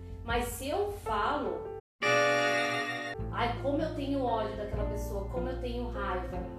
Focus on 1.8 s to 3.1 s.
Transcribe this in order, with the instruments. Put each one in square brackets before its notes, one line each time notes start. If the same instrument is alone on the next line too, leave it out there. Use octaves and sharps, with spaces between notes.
[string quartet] B2 F5 A#6 [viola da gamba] D4 F#4 [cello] G#4 [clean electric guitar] D5